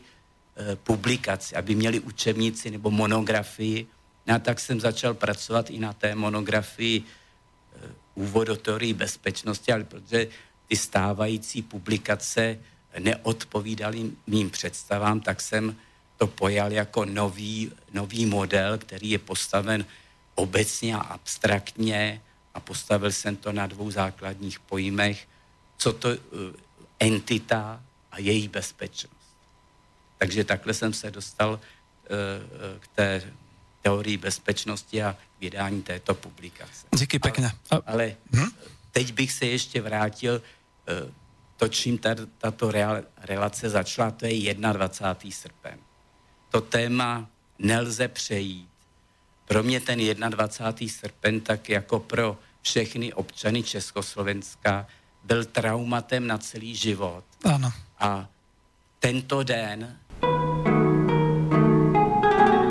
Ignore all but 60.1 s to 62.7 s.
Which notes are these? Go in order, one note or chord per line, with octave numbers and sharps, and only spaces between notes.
D#2 B4
D#3 F#3 A3
D#2 A#4
D#3 F#3 A3
C2 G#4
G#4
G4
B2 F#3 A3 G#4
G4
F#4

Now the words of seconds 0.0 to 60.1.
e, publikaci, aby měli učebnici nebo monografii. No a tak jsem začal pracovat i na té monografii e, úvod do teorii bezpečnosti, ale protože ty stávající publikace neodpovídaly mým představám, tak jsem to pojal jako nový, nový model, který je postaven obecně a abstraktně a postavil jsem to na dvou základních pojmech, co to uh, entita a její bezpečnost. Takže takhle jsem se dostal uh, k té teorii bezpečnosti a vydání této publikace. Díky pěkně. Ale, ale hm? teď bych se ještě vrátil to, čím tato relace začala, to je 21. srpen to téma nelze přejít. Pro mě ten 21. srpen, tak jako pro všechny občany Československa, byl traumatem na celý život. Ano. A tento den